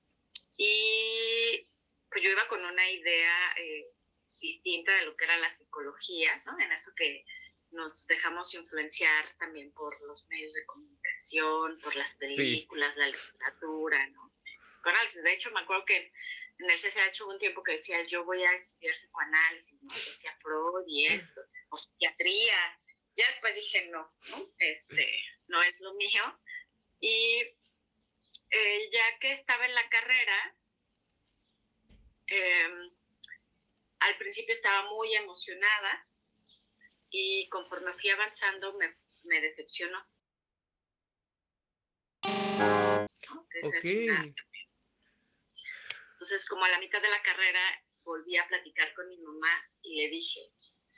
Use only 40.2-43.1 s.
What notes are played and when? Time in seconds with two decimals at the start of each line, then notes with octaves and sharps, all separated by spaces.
42.25 G#3 G4
42.59 G#2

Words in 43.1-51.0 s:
¿no? Entonces, como a la mitad de la carrera, volví a platicar con mi mamá y le dije,